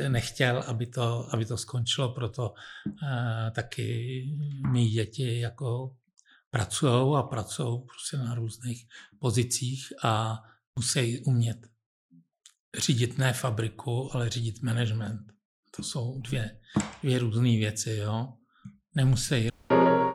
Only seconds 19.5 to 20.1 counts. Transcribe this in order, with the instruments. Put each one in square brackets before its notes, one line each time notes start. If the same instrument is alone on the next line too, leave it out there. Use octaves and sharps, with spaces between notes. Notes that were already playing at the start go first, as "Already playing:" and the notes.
[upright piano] C3 F3 G#3 A#4 C#5
A#4 C#5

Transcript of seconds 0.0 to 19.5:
nechtěl, aby to, aby to skončilo, proto taky mý děti jako pracují a pracují prostě na různých pozicích a musí umět řídit ne fabriku, ale řídit management. To jsou dvě, dvě různé věci. Jo. Nemusí